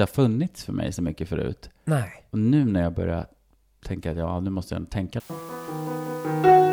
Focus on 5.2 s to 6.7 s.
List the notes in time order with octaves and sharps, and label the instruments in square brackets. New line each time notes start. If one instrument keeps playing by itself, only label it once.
[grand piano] E3
B3
D#3
B3
B3
D#3
[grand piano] D#3 [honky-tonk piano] F#4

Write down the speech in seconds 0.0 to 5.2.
har funnits för mig så mycket förut. Nej. Och nu när jag börjar tänka att ja, nu måste jag tänka